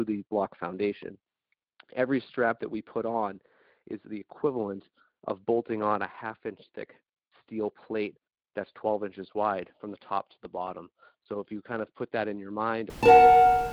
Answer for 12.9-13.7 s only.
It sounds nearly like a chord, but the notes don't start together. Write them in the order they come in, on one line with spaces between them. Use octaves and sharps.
A5 A#4 F#5